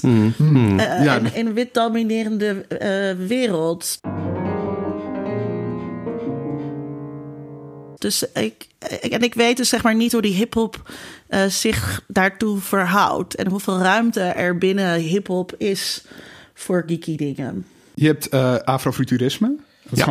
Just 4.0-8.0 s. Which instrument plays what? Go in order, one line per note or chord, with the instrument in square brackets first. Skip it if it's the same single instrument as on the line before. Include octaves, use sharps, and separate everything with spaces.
[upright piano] G1 [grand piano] E3
[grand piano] D#3
[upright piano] F#2 [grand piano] F3
[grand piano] F#3
[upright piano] G3 [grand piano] G#3
[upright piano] G3
D#4
C4
[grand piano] G3
[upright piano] A#2 [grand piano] G#3
[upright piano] F3
E2
E2
[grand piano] A3 [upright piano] A#3
[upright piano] C#3
D3